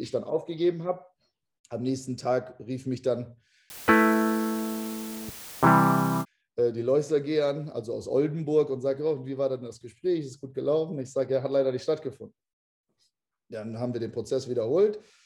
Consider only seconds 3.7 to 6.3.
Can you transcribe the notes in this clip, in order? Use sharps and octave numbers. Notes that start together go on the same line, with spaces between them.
A3 E4 B4
C3 E3 G3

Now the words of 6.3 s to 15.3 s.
äh, die Leusler AG an, also aus Oldenburg, und sagte, oh, wie war denn das Gespräch? Ist gut gelaufen? Ich sage, er hat leider nicht stattgefunden. Dann haben wir den Prozess wiederholt.